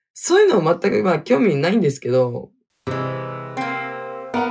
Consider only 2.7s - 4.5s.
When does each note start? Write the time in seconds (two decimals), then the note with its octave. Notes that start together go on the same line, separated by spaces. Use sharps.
2.87 C3 E3 G#3
3.57 A#3 C4
4.34 B3 A#4 F#5